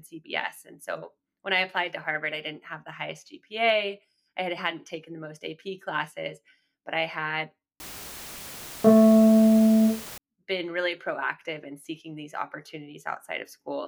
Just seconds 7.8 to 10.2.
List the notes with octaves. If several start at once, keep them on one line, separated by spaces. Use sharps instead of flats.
A3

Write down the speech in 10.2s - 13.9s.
been really proactive in seeking these opportunities outside of school.